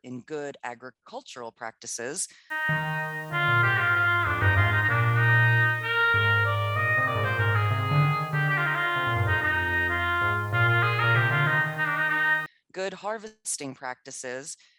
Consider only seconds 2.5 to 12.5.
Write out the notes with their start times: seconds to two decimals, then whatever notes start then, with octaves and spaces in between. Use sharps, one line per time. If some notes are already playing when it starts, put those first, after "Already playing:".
Already playing: D#4
2.69 D#3
3.32 D3 F4
3.48 A#2
3.63 G#2 G4
3.79 F4
3.95 F4
4.26 F2 D4
4.42 G2 D#4
4.57 G#2 F4
4.73 D#4
4.83 D#4
4.88 A#2 D4
5.19 D#4
5.83 A#4
6.14 G#2 A#4
6.46 D5
6.76 A#2 D#5
6.97 C3 D#5
7.07 A#2 D5
7.15 G#2
7.23 A#2 C5
7.39 G#2 A#4
7.55 G#2 G#4
7.71 C3
7.91 D3
8.02 D#3
8.33 D3 G4
8.49 G4
8.58 F4
8.66 D#4
8.75 F4
8.96 C3
9.07 A#2
9.16 G2
9.27 F2 D#4
9.43 D#4
9.89 F4
10.21 G#2
10.53 A#2 F4
10.68 F4
10.83 G#4
10.99 A#2 A#4
11.15 C3 G4
11.30 D3 F4
11.46 D#3 D#4
11.78 D#4
11.87 D4
11.98 D#4
12.09 D#4